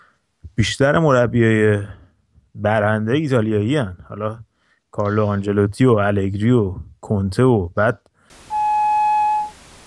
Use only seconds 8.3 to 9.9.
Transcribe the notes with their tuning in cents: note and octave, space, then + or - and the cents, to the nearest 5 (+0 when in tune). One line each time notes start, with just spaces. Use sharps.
G#5 +30